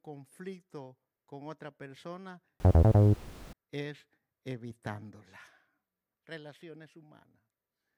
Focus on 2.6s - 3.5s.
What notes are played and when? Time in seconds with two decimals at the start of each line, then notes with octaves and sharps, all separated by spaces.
2.65 F#2
2.75 E2
2.85 A2
2.94 G#2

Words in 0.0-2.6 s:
conflicto con otra persona